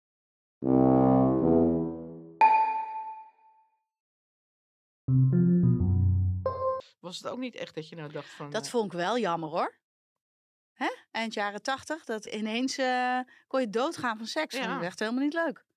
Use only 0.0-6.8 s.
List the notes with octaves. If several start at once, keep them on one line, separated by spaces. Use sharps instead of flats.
C2
E2
A5
C3
F3
B2
F#2
C5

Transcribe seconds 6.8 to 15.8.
was het ook niet echt dat je nou dacht van... Dat vond ik wel jammer hoor. Hè? Eind jaren tachtig, dat ineens kon je doodgaan van seks. Ja. Vond ik echt helemaal niet leuk.